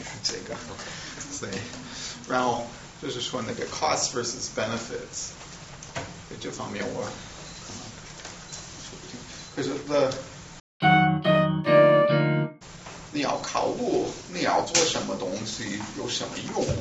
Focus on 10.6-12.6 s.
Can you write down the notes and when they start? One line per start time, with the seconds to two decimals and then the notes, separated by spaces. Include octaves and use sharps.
10.82 F2 D#3 F#3 F#5
11.25 F2 D#3 F#3 D#5
11.66 D2 D3 F3 A#3 D#4 D5
12.09 D2 D3 F3 A#3 D#4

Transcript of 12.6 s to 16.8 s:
你要考虑你要做什么东西，有什么用，